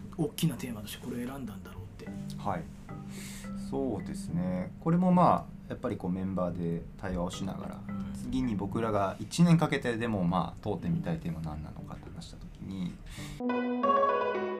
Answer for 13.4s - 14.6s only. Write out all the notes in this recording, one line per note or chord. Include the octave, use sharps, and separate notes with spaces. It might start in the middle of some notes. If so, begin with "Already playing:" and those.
Already playing: B3
B4
G#3 C#5
C#5
B4
B4
F#4